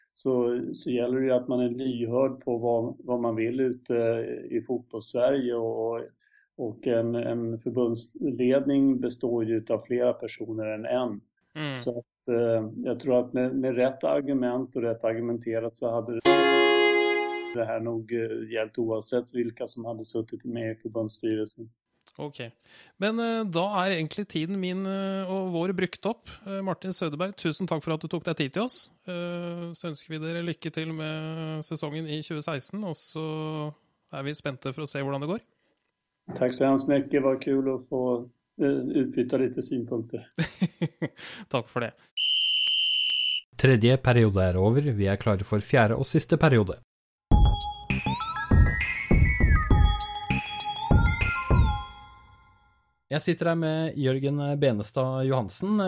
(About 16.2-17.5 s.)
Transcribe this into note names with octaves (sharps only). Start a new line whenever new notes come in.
C#4 F4 G#4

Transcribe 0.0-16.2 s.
så, så gäller det att man är lyhörd på vad, vad man vill ute i fotbollssverige och, och en, en förbundsledning består ju av flera personer än en. Mm. Så att, eh, jag tror att med, med, rätt argument och rätt argumenterat så hade